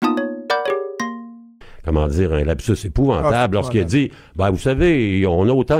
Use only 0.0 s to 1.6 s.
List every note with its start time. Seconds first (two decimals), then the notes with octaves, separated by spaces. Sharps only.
0.02 A#3 B3 D#4 F4 A5 D#6
0.17 C#5
0.50 A#4 D5 F#5 B5 D6 G6
0.66 G4 G#4 C#5
1.00 A#3 C6 A#6